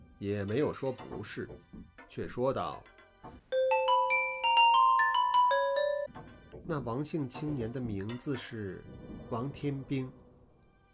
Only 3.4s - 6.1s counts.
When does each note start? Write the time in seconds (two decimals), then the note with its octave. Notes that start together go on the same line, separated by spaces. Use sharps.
3.52 C5
3.71 A5
3.88 B5
4.10 D7
4.44 A#5
4.57 A#5
4.74 C6
4.99 A6
5.15 B5
5.34 B5
5.51 C#5
5.76 D5